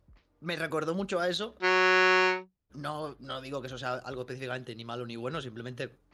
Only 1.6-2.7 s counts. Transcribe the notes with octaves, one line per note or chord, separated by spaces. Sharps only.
F#3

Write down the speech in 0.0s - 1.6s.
Me recordó mucho a eso.